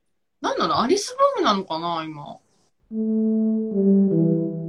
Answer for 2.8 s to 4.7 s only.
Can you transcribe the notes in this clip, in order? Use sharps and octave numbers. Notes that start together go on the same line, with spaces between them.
A3
G3
E3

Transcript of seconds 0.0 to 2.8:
なんなの？アリスブームなのかな今？